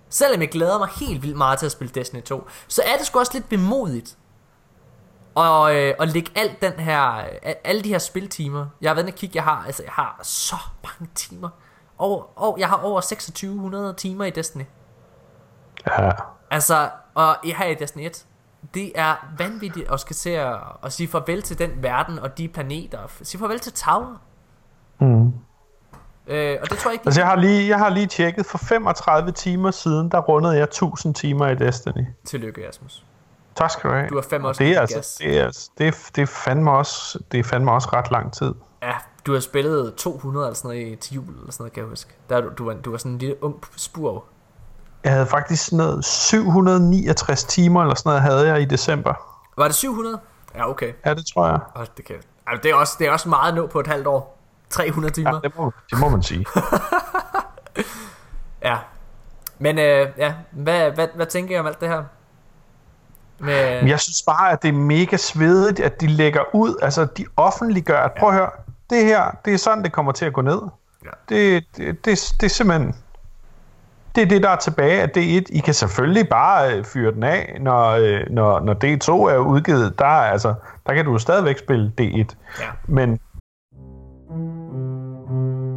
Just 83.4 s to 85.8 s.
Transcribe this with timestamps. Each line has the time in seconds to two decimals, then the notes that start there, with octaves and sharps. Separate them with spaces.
83.73 C2
84.29 E3
84.71 C3
85.25 C3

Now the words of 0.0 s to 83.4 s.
Selvom jeg glæder mig helt vildt meget til at spille Destiny 2, så er det sgu også lidt bemodigt. Og, øh, og lægge alt den her, alle de her spiltimer. Jeg har været inde og kigge, jeg har, altså jeg har så mange timer. Og, og jeg har over 2600 timer i Destiny. ja. Altså, og her i Destiny 1, det er vanvittigt at skal se at, at sige farvel til den verden og de planeter. Sige farvel til Tower. Mm. Øh, og det tror jeg ikke. Altså, jeg har, lige, jeg har lige tjekket, for 35 timer siden, der rundede jeg 1000 timer i Destiny. Tillykke, Asmus. Tak skal du have. Du har Og også det er, gas. altså, det, er, altså- det, det, fandme også, det er fandme også ret lang tid. Ja, du har spillet 200 eller sådan noget i- til jul eller sådan noget, kan jeg huske. Der, er du, du, var, du var sådan en lille ung spurv. Jeg havde faktisk sådan noget 769 timer eller sådan noget, havde jeg i december. Var det 700? Ja, okay. Ja, det tror jeg. Oh, det, kan... altså, det, er også, det er også meget at nå på et halvt år. 300 timer. Ja, det, må, det må man sige. Ja. Men øh, ja, hvad, hvad, hvad tænker I om alt det her? Med, Men jeg synes bare, at det er mega svedigt, at de lægger ud, altså de offentliggør, at prøv at høre, det her, det er sådan, det kommer til at gå ned. Ja. Det, det, det, det er simpelthen, det er det, der er tilbage af D1. I kan selvfølgelig bare øh, fyre den af, når, øh, når, når D2 er udgivet. Der, er, altså, der kan du stadigvæk spille D1. Ja. Men,